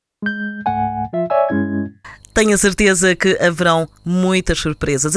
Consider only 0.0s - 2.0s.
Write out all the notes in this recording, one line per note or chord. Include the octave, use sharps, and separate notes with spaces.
G#3 G6
C#2 G#2 A3 F#5 G#5
F3 F4 E5
C#5 D5 E5 G#5 E6
G2 G#3 C#4 E4 G#6